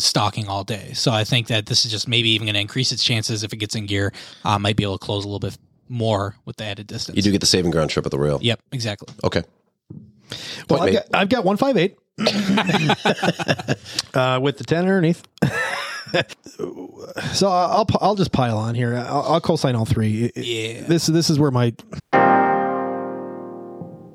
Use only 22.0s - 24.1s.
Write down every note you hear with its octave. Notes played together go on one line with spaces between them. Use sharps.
A#2 D#3 F3 G3 C4 F4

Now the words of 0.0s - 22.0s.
stalking all day so i think that this is just maybe even going to increase its chances if it gets in gear uh, might be able to close a little bit more with the added distance You do get the saving ground trip at the rail. yep exactly Okay. Well, I've got, I've got one five eight uh, with the ten underneath. so I'll I'll just pile on here. I'll, I'll co-sign all three. It- it- Yeah. This this is where my